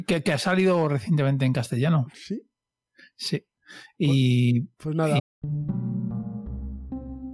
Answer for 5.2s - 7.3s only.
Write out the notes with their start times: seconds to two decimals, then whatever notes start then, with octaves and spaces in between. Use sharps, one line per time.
5.43 D3
5.68 B2 F#3 G3 A3
6.11 A#2 G#3
6.46 C2
6.92 C4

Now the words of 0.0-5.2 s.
que, que ha salido recientemente en castellano. Sí. Sí. Y Pues nada,